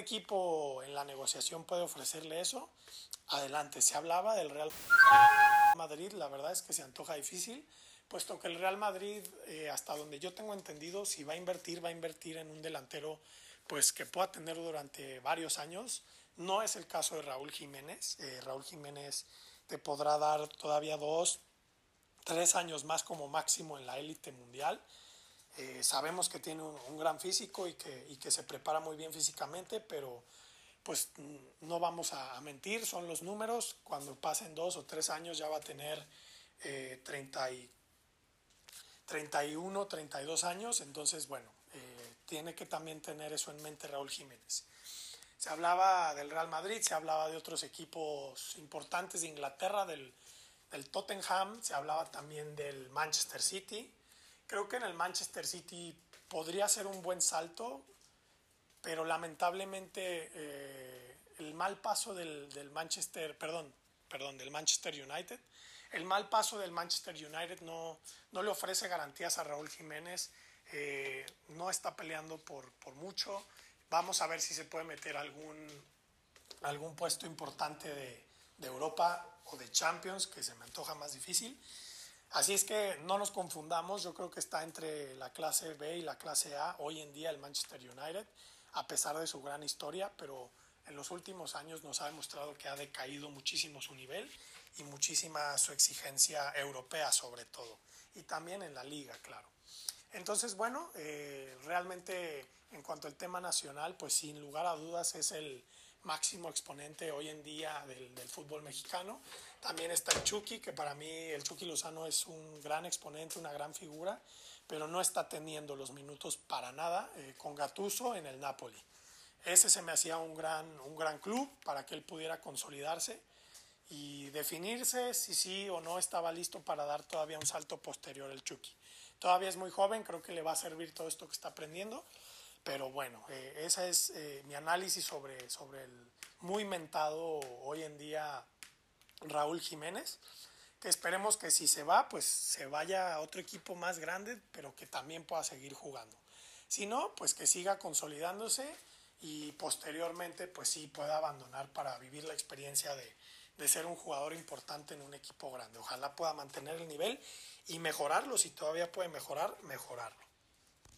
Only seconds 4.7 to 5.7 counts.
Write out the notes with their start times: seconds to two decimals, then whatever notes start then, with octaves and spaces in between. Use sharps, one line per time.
4.92 F6
4.98 G6
5.04 C#6
5.10 G#5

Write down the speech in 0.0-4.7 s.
equipo en la negociación puede ofrecerle eso, adelante. Se hablaba del Real